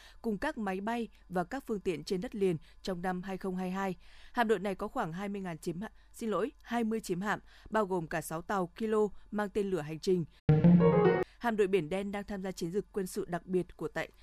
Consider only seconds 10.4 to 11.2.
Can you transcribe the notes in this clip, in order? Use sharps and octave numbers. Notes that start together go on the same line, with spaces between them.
D#3
F3
A#4 C#5
G#4 C5
F#4 A#4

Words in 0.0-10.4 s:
cùng các máy bay và các phương tiện trên đất liền trong năm 2022. Hạm đội này có khoảng 20.000 chiếm hạm, xin lỗi, 20 chiếm hạm, bao gồm cả 6 tàu kilo mang tên lửa hành trình.